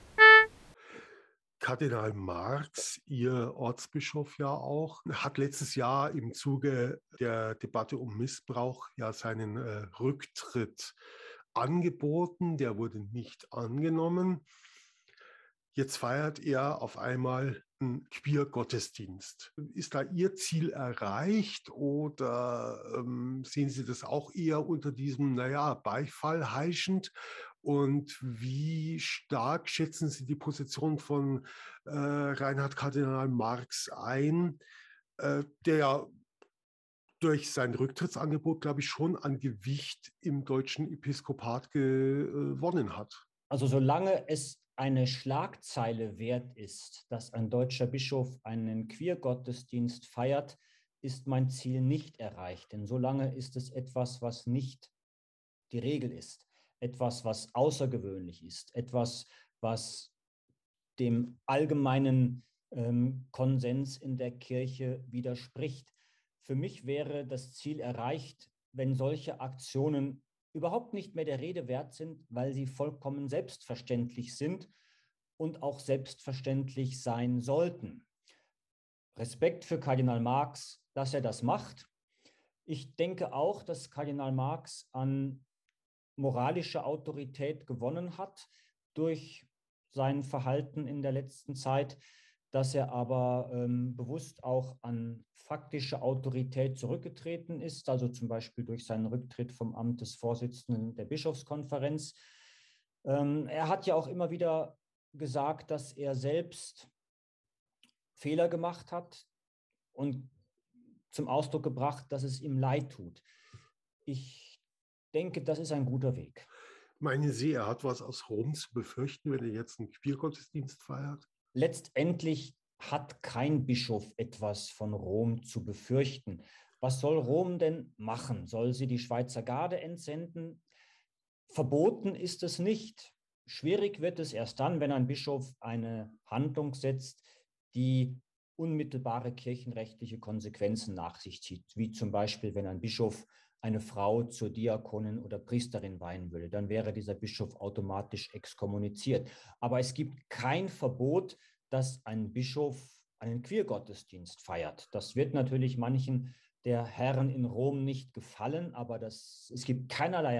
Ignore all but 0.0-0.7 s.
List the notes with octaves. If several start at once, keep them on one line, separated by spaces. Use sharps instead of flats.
A4